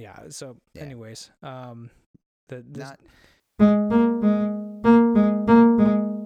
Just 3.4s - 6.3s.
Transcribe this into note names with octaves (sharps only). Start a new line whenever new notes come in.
G#3
A#3
G#3
A#3
G#3
A#3
G#3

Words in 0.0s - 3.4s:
Yeah. So, Yeah. anyways, um, the this, not